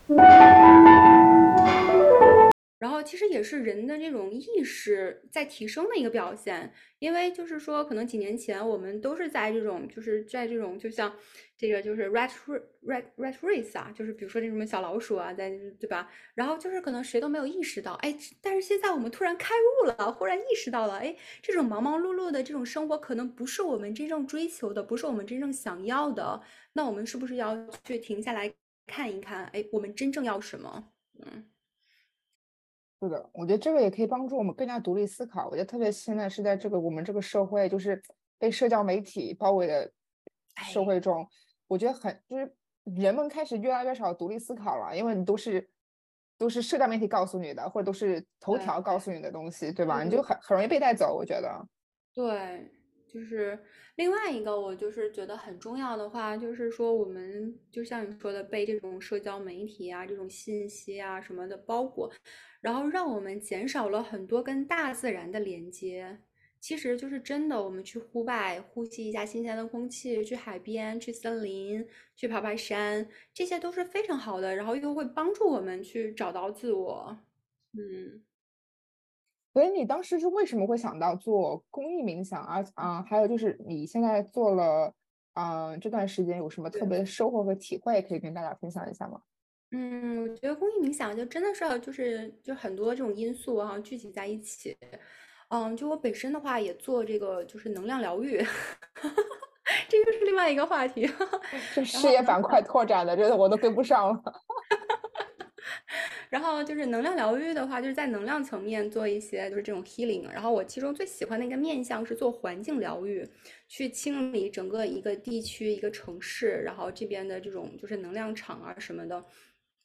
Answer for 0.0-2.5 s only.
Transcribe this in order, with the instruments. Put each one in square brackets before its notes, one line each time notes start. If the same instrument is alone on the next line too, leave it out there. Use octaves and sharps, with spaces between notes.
[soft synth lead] D4
[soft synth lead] E4 [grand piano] F#5
[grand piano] A5
B5
A5
[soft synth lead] F#4
E5
D5
B4
[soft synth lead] A4 [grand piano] A5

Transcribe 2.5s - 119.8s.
然后其实也是人的这种意识在提升的一个表现，因为就是说，可能几年前我们都是在这种，就是在这种，就像 这个就是 rat rat rat race 啊，就是比如说这种小老鼠啊，在对吧？然后就是可能谁都没有意识到，哎，但是现在我们突然开悟了，忽然意识到了，哎，这种忙忙碌碌的这种生活可能不是我们真正追求的，不是我们真正想要的。那我们是不是要去停下来看一看？哎，我们真正要什么？嗯。是的，我觉得这个也可以帮助我们更加独立思考。我觉得特别现在是在这个我们这个社会，就是被社交媒体包围的社会中，我觉得很就是人们开始越来越少独立思考了，因为你都是都是社交媒体告诉你的，或者都是头条告诉你的东西，对吧？你就很很容易被带走。我觉得，对。就是另外一个，我就是觉得很重要的话，就是说我们就像你说的，被这种社交媒体啊、这种信息啊什么的包裹，然后让我们减少了很多跟大自然的连接。其实就是真的，我们去户外呼吸一下新鲜的空气，去海边、去森林、去爬爬山，这些都是非常好的，然后又会帮助我们去找到自我。嗯。所以你当时是为什么会想到做公益冥想啊？啊，还有就是你现在做了，嗯，这段时间有什么特别的收获和体会可以跟大家分享一下吗？嗯，我觉得公益冥想就真的是就是就很多这种因素啊聚集在一起。嗯，就我本身的话也做这个就是能量疗愈，这又是另外一个话题。这事业板块拓展的，真的我都跟不上了。然后就是能量疗愈的话，就是在能量层面做一些就是这种 healing。然后我其中最喜欢的一个面向是做环境疗愈，去清理整个一个地区、一个城市，然后这边的这种就是能量场啊什么的。